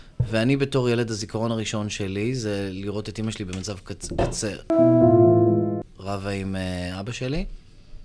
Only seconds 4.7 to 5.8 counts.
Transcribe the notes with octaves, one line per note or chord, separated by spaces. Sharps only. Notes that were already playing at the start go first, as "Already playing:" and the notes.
Already playing: E4
B2
A2 F4
E3
G#3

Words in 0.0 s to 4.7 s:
ואני בתור ילד, הזיכרון הראשון שלי זה לראות את אמא שלי במצב קצ- קצה